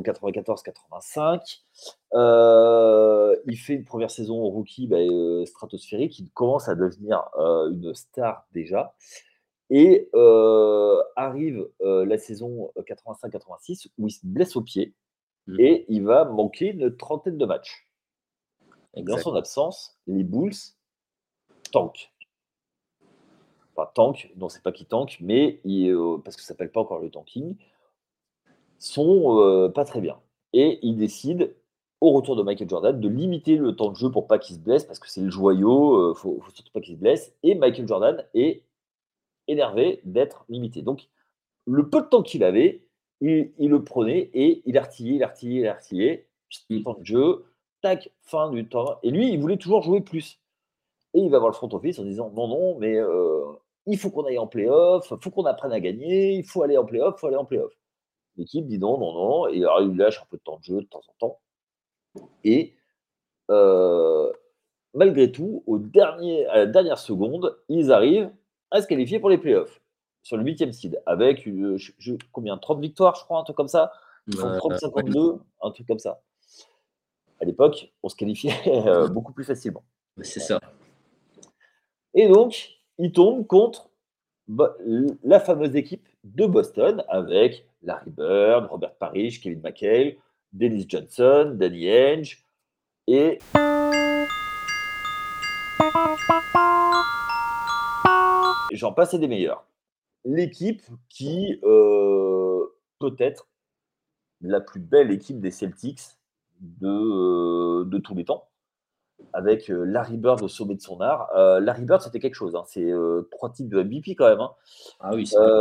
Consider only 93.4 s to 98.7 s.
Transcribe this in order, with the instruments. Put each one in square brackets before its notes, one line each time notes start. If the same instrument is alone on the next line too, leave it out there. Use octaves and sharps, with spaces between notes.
[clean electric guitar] D4 [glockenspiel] D#6
[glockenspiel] G#6 C7 F7
D#6
G#6 C7 F7
D#6
G#6 C7 F7
[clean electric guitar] D#4 [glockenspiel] D#6
[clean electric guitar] E4
D#4
[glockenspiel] G#6 C7 F7
[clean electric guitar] E4
[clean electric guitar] F4 [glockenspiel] A#5
[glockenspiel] D6 F6
A#5
D6 F6
[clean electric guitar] F#4 [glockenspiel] A#5
[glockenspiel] D6 F6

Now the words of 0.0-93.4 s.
94-85. Euh, il fait une première saison rookie bah, stratosphérique, il commence à devenir une star déjà. Et arrive la saison 85-86 où il se blesse au pied mmh. et il va manquer une trentaine de matchs. Dans son absence, les Bulls tankent. Enfin, tank, non, c'est pas qui tank, mais euh, parce que ça s'appelle pas encore le tanking, sont euh, pas très bien. Et ils décident, au retour de Michael Jordan, de limiter le temps de jeu pour pas qu'il se blesse, parce que c'est le joyau, il euh, faut, faut, surtout pas qu'il se blesse. Et Michael Jordan est énervé d'être limité. Donc, le peu de temps qu'il avait, il, le prenait et il artillait, il artillait, il artillait. Temps de jeu, tac, fin du temps. Et lui, il voulait toujours jouer plus. Et il va voir le front office en disant non, non, mais euh, il faut qu'on aille en playoff, il faut qu'on apprenne à gagner, il faut aller en playoff, il faut aller en playoff. L'équipe dit non, non, non. Et alors, il lâche un peu de temps de jeu de temps en temps. Et euh, malgré tout, au dernier, à la dernière seconde, ils arrivent à se qualifier pour les playoffs sur le huitième seed avec combien 30 victoires, je crois, un truc comme ça? 30-52, un truc comme ça à l'époque, on se qualifiait euh, beaucoup plus facilement. C'est ça. Et donc, il tombe contre la fameuse équipe de Boston avec Larry Bird, Robert Parrish, Kevin McHale, Dennis Johnson, Danny Ainge, et